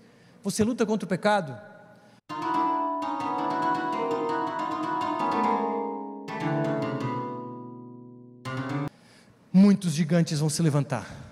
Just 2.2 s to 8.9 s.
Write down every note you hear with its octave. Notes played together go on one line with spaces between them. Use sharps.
D#4 F4
E4 F#4
D4 E4
C#4 D#4
B3 C#4
D4 E4
E4 F#4
E4 F#4
E4 F#4
A#3 C4
D#4 F4
E4 F#4
E4 F#4
D#4 F4
D#4 F4
E4 F#4
D#4 F4
B3 C#4
A3 B3
G#3 A#3
G3 A3
D3 E3
C#3
C3
B2
C3
C#3
D3